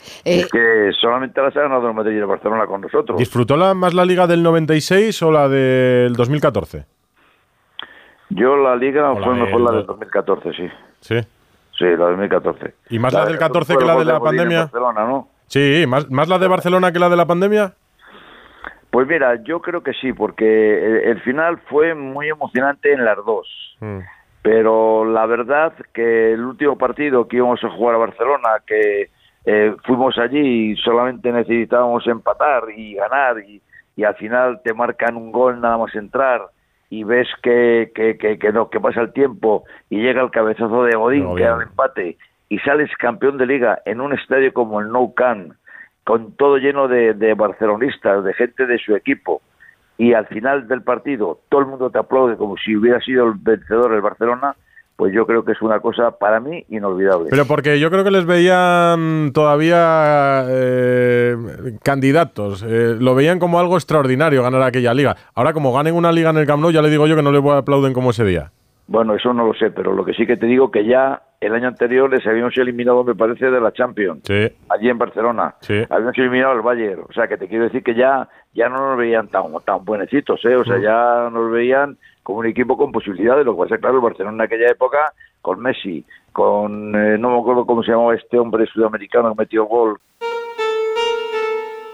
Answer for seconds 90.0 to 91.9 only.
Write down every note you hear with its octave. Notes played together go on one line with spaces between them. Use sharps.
A#4
A4
A#4
A4